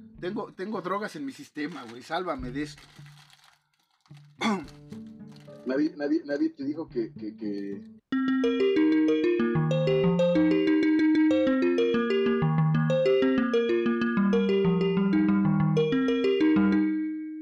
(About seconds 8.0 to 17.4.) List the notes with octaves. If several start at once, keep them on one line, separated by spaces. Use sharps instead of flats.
C4
C4
A#4
G4
D#4
D#4
A#4
F4
A#3
D#3
C5
G4
F3
C5
D#4
G4
D#4
D#4
D#4
D#4
C5
C4
F4
A#4
A#3
G4
A#3
D#3
D#3
A#3
C5
G4
C4
A#3
A#4
F4
A#3
A#3
G3
A#4
G4
F3
G4
G3
D#4
G3
D#3
D#3
A#4
C4
A#4
G4
D#4
G3
D#4